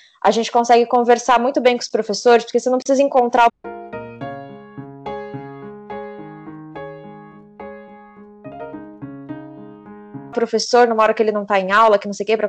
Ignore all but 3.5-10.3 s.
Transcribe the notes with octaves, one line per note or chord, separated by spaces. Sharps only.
G#3 F4 A#4
A#2 A#4 D#5
C#3 C#5 F5
G#3
C#3
G#3 G#4 C#5
C#3
G#3
G#3 G#4 C#5
D#3
D#3
D#3 G#4 C#5
G#3
G#3
G#3 G#4 C#5
G#3
G#3
C#3 D#5
F5
A#4 D#5
G#3 D#4
C#3 C#4
C#3 D#4
G#3
G#3
C#3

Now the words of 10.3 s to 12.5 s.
professor numa hora que ele não está em aula, que não sei o quê, para